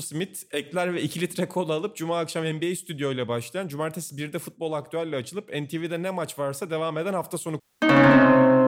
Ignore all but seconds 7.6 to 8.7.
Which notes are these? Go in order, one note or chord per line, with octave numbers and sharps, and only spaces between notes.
D#4
C#3
C#4
C3
C4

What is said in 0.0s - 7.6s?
simit, ekler ve 2 litre kola alıp Cuma akşam NBA stüdyo ile başlayan, Cumartesi 1'de futbol aktüelle açılıp NTV'de ne maç varsa devam eden hafta sonu